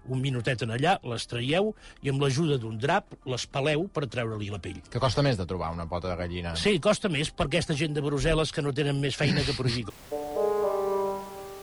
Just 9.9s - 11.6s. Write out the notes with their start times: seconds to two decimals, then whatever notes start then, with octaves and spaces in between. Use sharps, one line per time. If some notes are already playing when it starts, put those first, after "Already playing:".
10.11 D3
10.36 G#3
10.63 G3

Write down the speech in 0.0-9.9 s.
un minutet en allà, les traieu i amb l'ajuda d'un drap les peleu per treure-li la pell. Que costa més de trobar una pota de gallina. Sí, costa més per aquesta gent de Brussel·les que no tenen més feina que prohibir